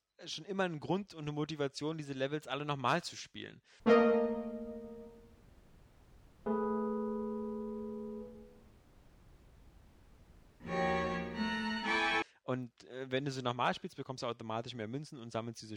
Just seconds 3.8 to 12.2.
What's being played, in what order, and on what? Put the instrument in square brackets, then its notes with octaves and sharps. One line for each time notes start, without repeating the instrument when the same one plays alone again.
[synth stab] A3 A#3 A#4 D#5
[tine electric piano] A3 G#4 B4
[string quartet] D#2 F3 F#4 G4 C#5
A3 A#5 F#6
E4 A4 G5 G#5 C#6 D6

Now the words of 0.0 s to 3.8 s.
schon immer einen Grund und eine Motivation, diese Levels alle nochmal zu spielen.